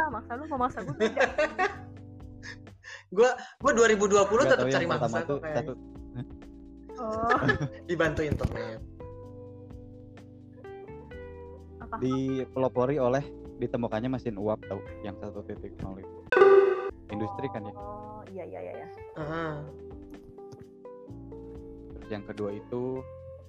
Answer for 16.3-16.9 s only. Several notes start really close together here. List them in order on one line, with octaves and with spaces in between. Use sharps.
B4 F#4 G4